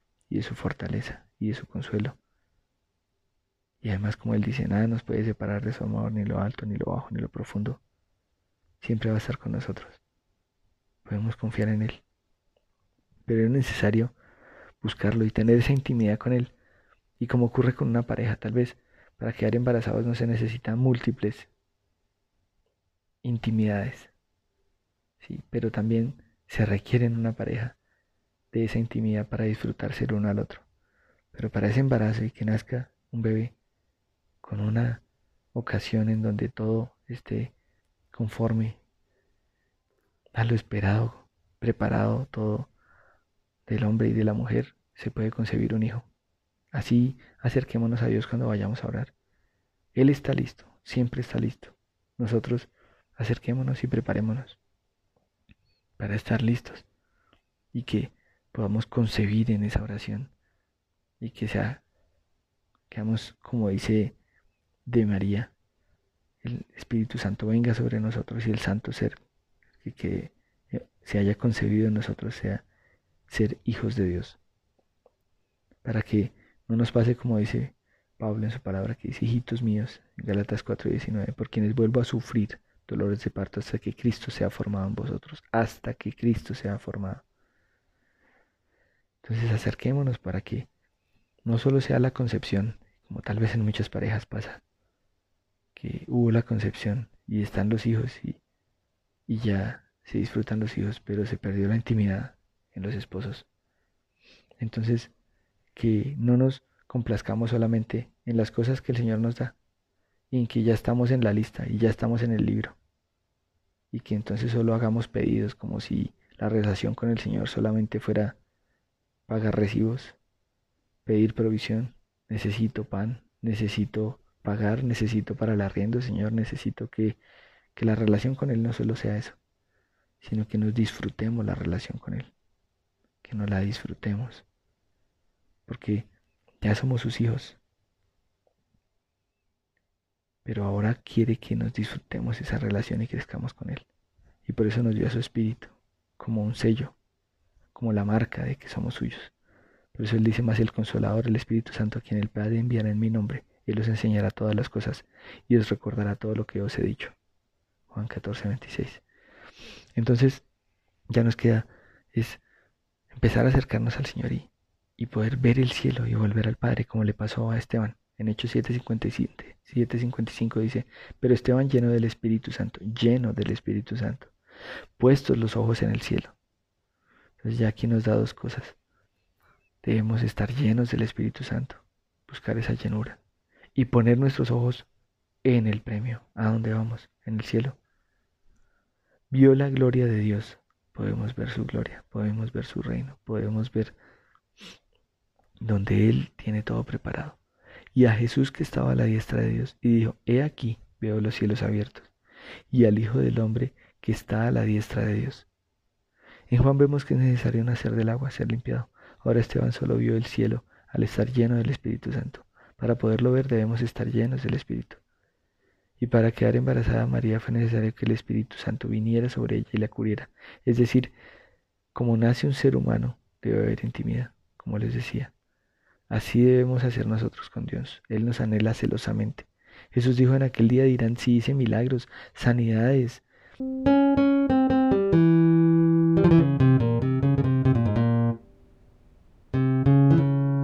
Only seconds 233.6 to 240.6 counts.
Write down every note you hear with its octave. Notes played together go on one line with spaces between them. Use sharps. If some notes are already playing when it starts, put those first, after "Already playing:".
Already playing: C4
C#4
C#4
C4
C4
G3
E3
G3
F3
E3
C#3
C3
A#2
C3
C#3
C#3
C3
C3
A#2
G#2
A#2
C3
C#3
E3
C#3